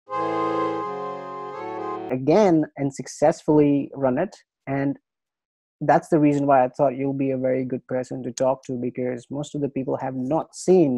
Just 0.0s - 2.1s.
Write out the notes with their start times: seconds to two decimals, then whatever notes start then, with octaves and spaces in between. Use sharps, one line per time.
0.09 A2 E3 G#4 C5
0.81 C#3 F#3
1.52 A2 F#3 A4 C#5
1.77 G#4 C5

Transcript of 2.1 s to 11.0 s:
again and successfully run it and that's the reason why i thought you'll be a very good person to talk to because most of the people have not seen